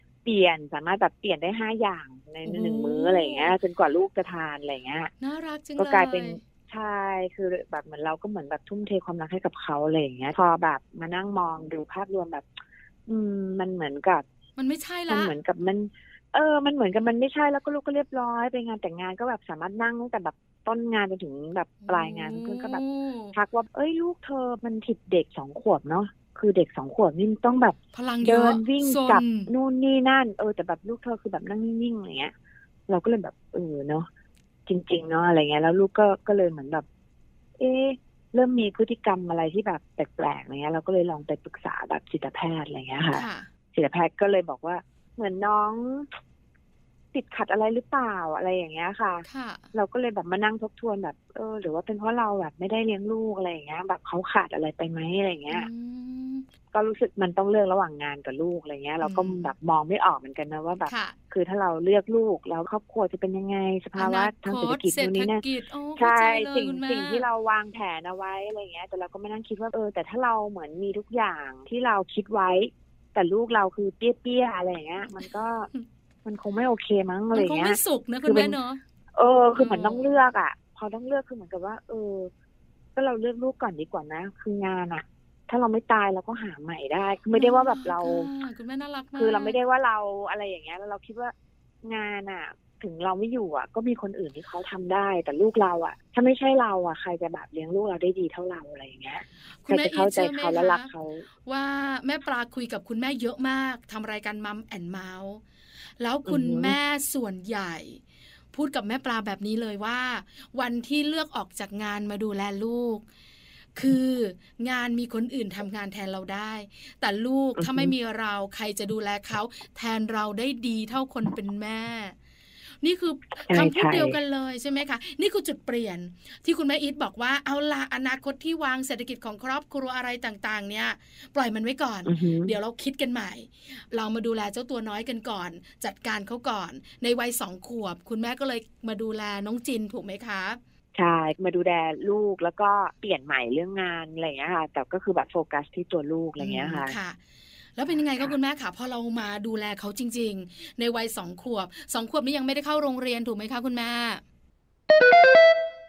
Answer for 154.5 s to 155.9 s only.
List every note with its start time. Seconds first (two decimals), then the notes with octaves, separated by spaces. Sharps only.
154.90 D#5
155.01 B4
155.12 F5
155.24 C5
155.35 E5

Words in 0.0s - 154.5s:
เปลี่ยนสามารถแบบเปลี่ยนได้ห้าอย่างในโอ้หนึ่งมื้ออะไรเงี้ยจนกว่าลูกจะทานอะไรเงี้ยน่ารักจังก็เลยกลายเป็นใช่คือแบบเหมือนเราก็เหมือนแบบทุ่มเทความรักให้กับเขาอะไรอย่างเงี้ย พอแบบมานั่งมองดูภาพรวมแบบอืม มันเหมือนกับมันไม่ใช่มันละเหมือนกับมันเออ มันเหมือนกับมันไม่ใช่แล้วก็ลูกก็เรียบร้อยไปงานแต่งงานก็แบบสามารถนั่งตั้งแต่แบบต้นงานจนถึงแบบปลายงานเพื่อนๆก็แบบโอ้ทักว่า เอ้ยลูกเธอมันผิดเด็กสองขวบเนาะคือเด็กสองขวบนี่มันต้องแบบพลังเยเดิอะนวิ่งซนจับนู่นนี่นั่น เออแต่แบบลูกเธอคือแบบนั่งนิ่งๆอย่างเงี้ยเราก็เลยแบบเออเนาะจริง ๆ เนาะอะไรเงี้ยแล้วลูกก็ก็เลยเหมือนแบบเอ๊ะเริ่มมีพฤติกรรมอะไรที่แบบแปลกๆอะไรเงี้ยเราก็เลยลองไปปรึกษาแบบจิตแพทย์อะไรเงี้ยค่ะค่ะจิตแพทย์ก็เลยบอกว่าเหมือนน้องติดขัดอะไรหรือเปล่าอะไรอย่างเงี้ยค่ะค่ะ เราก็เลยแบบมานั่งทบทวนแบบเออ หรือว่าเป็นเพราะเราแบบไม่ได้เลี้ยงลูกอะไรอย่างเงี้ย แบบเขาขาดอะไรไปไหมอะไรอย่างเงี้ยอืมก็รู้สึกมันต้องเลือกระหว่างงานกับลูกอะไรเงี้ย เราก็อืมแบบมองไม่ออกเหมือนกันนะว่าแบบค่ะคือถ้าเราเลือกลูกแล้วครอบครัวจะเป็นยังไง สภาวะทางเศรษฐกิจเศรษนู่นฐนี่นั่นกิจโอ้ใช่เข้าใจเลยสิ่งคุณแม่สิ่งที่เราวางแผนเอาไว้อะไรเงี้ย แต่เราก็ไม่นั่งคิดว่าเออ แต่ถ้าเราเหมือนมีทุกอย่างที่เราคิดไว้แต่ลูกเราคือเปี้ยๆอะไรอย่างเงี้ย มันก็มันคงไม่โอเคมั้งอะไรมันคงเงี้ไม่ยสุกนะคืคุณอเป็แม่นเนอะเออ คือเหมือนเออต้องเลือกอะ พอต้องเลือกคือเหมือนกับว่า เออก็เราเลือกลูกก่อนดีกว่านะ คืองานอะถ้าเราไม่ตายเราก็หาใหม่ได้คือไม่ได้ว่าแบบเราค่ะคุณแม่น่ารักมากคือเราไม่ได้ว่าเราอะไรอย่างเงี้ย แล้วเราคิดว่างานอะถึงเราไม่อยู่อะ ก็มีคนอื่นที่เขาทำได้ แต่ลูกเราอะ ถ้าไม่ใช่เราอะใครจะแบบเลี้ยงลูกเราได้ดีเท่าเราอะไรอย่างเงี้ยคุณใครแม่จะเข้าใจอีทชื่อไหมเขาและรักคะเขาว่าแม่ปลาคุยกับคุณแม่เยอะมากทำรายการมัมแอนเมาส์แล้วคุณแม่ส่วนใหญ่พูดกับแม่ปลาแบบนี้เลยว่าวันที่เลือกออกจากงานมาดูแลลูกคืองานมีคนอื่นทำงานแทนเราได้แต่ลูกถ้าไม่มีเราใครจะดูแลเขาแทนเราได้ดีเท่าคนเป็นแม่นี่คือใช่คำพูดใช่เดียวกันเลยใช่ไหมคะนี่คือจุดเปลี่ยนที่คุณแม่อีทบอกว่าเอาละอนาคตที่วางเศรษฐกิจของครอบครัวอะไรต่างๆ เนี่ยปล่อยมันไว้ก่อนอือหือเดี๋ยวเราคิดกันใหม่เรามาดูแลเจ้าตัวน้อยกันก่อนจัดการเขาก่อนในวัยสองขวบ คุณแม่ก็เลยมาดูแลน้องจินถูกไหมคะใช่มาดูแลลูกแล้วก็เปลี่ยนใหม่เรื่องงานอะไรอย่างเงี้ยค่ะ แต่ก็คือแบบโฟกัสที่ตัวลูกอะไรอย่างเงี้ยค่ะอืมค่ะแล้วเป็นยังไงก็คุณแม่คะพอเรามาดูแลเขาจริง ๆ ในวัยสองขวบสองขวบนี่ยังไม่ได้เข้าโรงเรียนถูกไหมคะคุณแม่